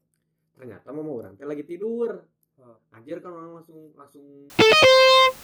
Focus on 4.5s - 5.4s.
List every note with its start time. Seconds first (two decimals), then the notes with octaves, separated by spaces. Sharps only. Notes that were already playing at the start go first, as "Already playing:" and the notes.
4.60 A4
4.72 D#5
4.83 C5